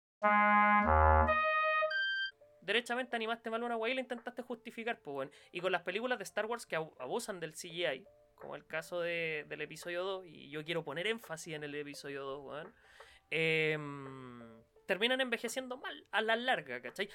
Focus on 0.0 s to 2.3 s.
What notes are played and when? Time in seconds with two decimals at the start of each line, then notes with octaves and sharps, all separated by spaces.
0.23 G#3
0.84 D#2
1.27 D#5
1.91 G6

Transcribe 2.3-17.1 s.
derechamente animaste mal una weá y la intentaste justificar, pues, weón. Y con las películas de Star Wars que abu- abusan del CGI, como el caso de- del episodio 2, y yo quiero poner énfasis en el episodio 2, weón. em, terminan envejeciendo mal a la larga, ¿cachai?